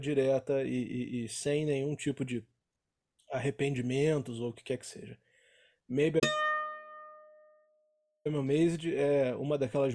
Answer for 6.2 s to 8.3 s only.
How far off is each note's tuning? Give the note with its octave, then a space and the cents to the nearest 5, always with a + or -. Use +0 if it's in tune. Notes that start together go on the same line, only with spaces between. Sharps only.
D#5 -30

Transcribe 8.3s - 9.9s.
I'm Amazed é uma daquelas